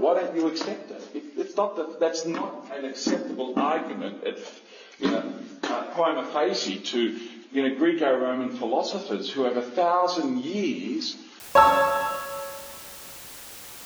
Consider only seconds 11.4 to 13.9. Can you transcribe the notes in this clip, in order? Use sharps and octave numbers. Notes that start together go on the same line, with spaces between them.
C#5 A5 E6